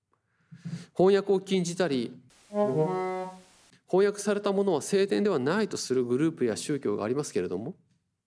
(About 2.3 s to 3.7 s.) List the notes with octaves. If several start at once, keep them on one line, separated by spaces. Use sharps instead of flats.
G#3
C3
D#3
F#3